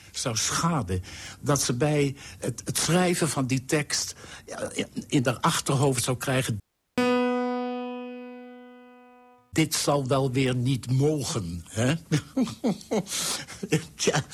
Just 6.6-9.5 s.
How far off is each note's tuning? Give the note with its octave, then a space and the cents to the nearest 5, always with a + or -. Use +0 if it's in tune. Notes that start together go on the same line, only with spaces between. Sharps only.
B3 +0